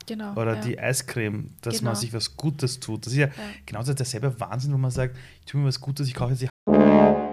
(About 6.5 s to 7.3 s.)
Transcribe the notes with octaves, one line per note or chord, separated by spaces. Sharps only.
D2 G#3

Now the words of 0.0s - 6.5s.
Genau, Oder ja. die Eiscreme, dass Genau. man sich was Gutes tut. Das ist ja, genauso derselbe Wahnsinn, wo man sagt, ich tue mir was Gutes, ich kaufe jetzt die